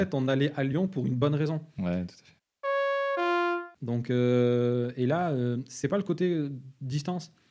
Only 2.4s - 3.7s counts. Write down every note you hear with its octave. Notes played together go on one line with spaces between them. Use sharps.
C#5
F4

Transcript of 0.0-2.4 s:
tête, on allait à Lyon pour une bonne raison. Ouais, tout à fait.